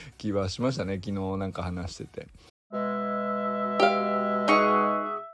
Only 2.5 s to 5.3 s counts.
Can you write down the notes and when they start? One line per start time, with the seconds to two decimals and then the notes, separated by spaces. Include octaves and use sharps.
2.73 B2 G#3 E5
3.80 G4 F5
4.48 D#4 G#4 F#5 C#6